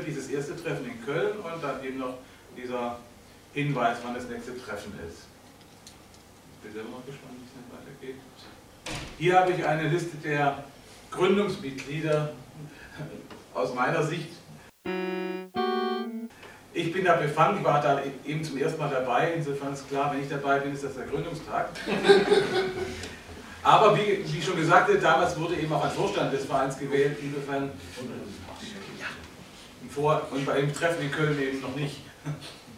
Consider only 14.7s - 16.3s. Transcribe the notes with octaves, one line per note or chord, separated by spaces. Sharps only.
F#3 E4 F4
A3 A#3 F#4 G4